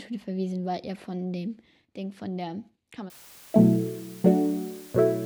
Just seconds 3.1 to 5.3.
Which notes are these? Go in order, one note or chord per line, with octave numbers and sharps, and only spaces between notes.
B2 F#3 A3 E4
F#3 A3 D4 F#4
B2 F#3 A3 E4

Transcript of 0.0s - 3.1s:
Schule verwiesen? Weil er von dem Ding von der Kammer